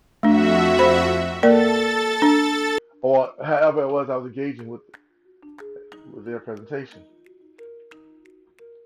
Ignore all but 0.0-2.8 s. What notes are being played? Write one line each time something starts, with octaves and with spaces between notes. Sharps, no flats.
F2 A3 D4 F#4 E5
C5 B5
A#3 A4 A#4 D5 A6
D4